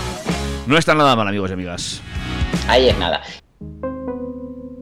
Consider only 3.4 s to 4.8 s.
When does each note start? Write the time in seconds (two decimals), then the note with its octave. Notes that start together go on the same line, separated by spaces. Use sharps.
3.61 D#2 D#3 G#3
3.83 C4 C5
4.08 B3 B4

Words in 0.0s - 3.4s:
No está nada mal, amigos y amigas. Ahí es nada.